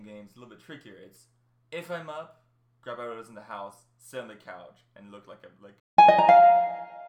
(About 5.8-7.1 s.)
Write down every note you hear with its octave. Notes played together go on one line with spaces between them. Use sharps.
G#5
D#5
A#5
F5